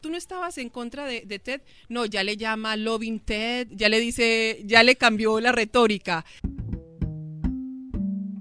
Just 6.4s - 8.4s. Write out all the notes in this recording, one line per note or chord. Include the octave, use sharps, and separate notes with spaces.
C#4
A1
E3
D#3
C4
G3 A3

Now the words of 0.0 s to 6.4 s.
tú no estabas en contra de, de Ted. No, ya le llama loving Ted, ya le dice, ya le cambió la retórica.